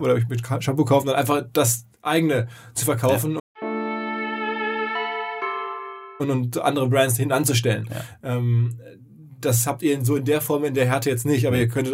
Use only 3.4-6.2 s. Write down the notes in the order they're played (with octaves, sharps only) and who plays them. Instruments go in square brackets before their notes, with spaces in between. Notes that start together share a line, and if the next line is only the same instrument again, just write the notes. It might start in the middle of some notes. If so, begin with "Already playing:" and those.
[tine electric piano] A3 D4 F4 [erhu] A4
[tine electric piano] F5 [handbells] B5
[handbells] G4 C6 E6